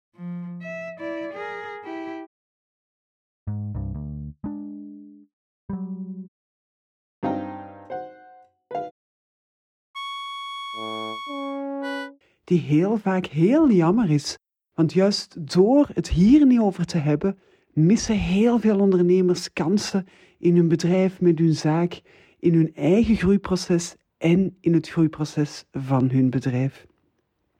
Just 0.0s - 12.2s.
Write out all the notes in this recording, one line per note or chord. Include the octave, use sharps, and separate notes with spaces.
F3
E5
E4 D5
G#4 A#4
E4 G4
G#2
C2 G2
D2
G#3 D4
F#3 G3
G2 C4 D#4 F5 G5 A#5
C5 F#5
B4 F5
C#6
A2
C#4
B4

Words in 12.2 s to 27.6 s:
die heel vaak heel jammer is. Want juist door het hier niet over te hebben, missen heel veel ondernemers kansen in hun bedrijf, met hun zaak, in hun eigen groeiproces en in het groeiproces van hun bedrijf.